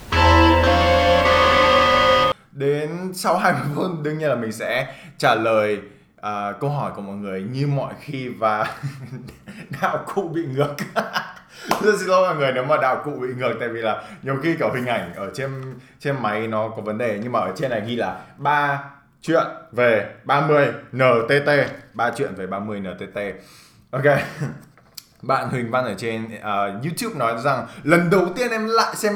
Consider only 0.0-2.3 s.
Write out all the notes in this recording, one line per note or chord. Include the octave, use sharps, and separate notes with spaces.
E2 E4 C5 A5 A#5
C4 D4 C5 C#5 F5
B3 G4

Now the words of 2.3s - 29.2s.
Đến sau 20 phút đương nhiên là mình sẽ trả lời à, câu hỏi của mọi người như mọi khi và đạo cụ bị ngược. rất xin lỗi mọi người nếu mà đạo cụ bị ngược tại vì là nhiều khi kiểu hình ảnh ở trên trên máy nó có vấn đề nhưng mà ở trên này ghi là ba chuyện về 30 NTT ba chuyện về 30 NTT ok. Bạn Huỳnh Văn ở trên uh, YouTube nói rằng lần đầu tiên em lại xem